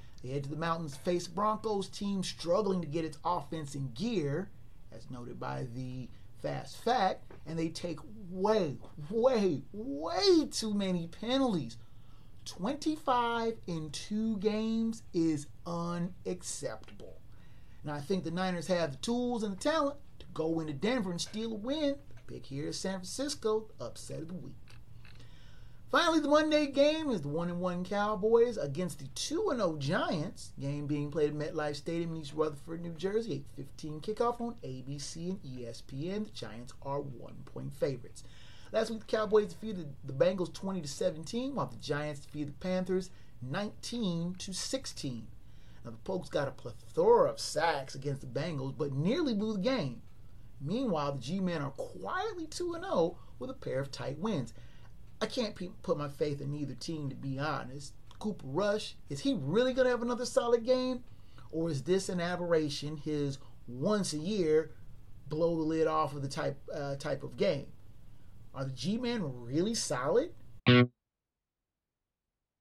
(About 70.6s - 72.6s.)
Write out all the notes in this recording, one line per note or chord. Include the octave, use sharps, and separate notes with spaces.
B2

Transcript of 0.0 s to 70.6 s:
They head to the mountains, face Broncos team struggling to get its offense in gear, as noted by the fast fact, and they take way, way, way too many penalties. 25 in two games is unacceptable. Now, I think the Niners have the tools and the talent to go into Denver and steal a win. Pick here is San Francisco, upset of the week. Finally, the Monday game is the 1 1 Cowboys against the 2 0 Giants. Game being played at MetLife Stadium in East Rutherford, New Jersey. 8:15 kickoff on ABC and ESPN. The Giants are one point favorites. Last week, the Cowboys defeated the Bengals 20 to 17, while the Giants defeated the Panthers 19 to 16. Now, the Pokes got a plethora of sacks against the Bengals, but nearly blew the game. Meanwhile, the G Men are quietly 2 0 with a pair of tight wins. I can't put my faith in either team, to be honest. Cooper Rush, is he really going to have another solid game? Or is this an aberration, his once a year blow the lid off of the type, uh, type of game? Are the G Men really solid